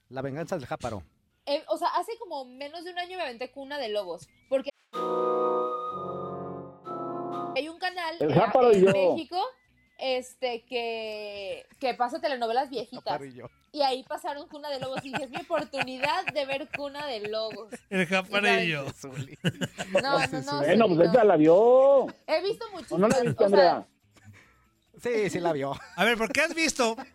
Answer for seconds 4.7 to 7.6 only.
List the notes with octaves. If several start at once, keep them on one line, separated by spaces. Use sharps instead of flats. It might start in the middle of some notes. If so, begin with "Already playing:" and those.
F3 A#3 D#4 F#4 B4 D#6
F#2 C#3 F3
C3 E3 A3 C#4 F4 E6
D#6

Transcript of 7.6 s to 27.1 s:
hay un canal El en- yo. Este que, que pasa telenovelas viejitas. Y ahí pasaron Cuna de Lobos y dije, es mi oportunidad de ver Cuna de Lobos. El japarillo. Zuli. No, no, no. Bueno, pues no. esa la vio. He visto ¿O muchísimas. no la viste, Andrea? Sí, sí la vio. A ver, ¿por qué has visto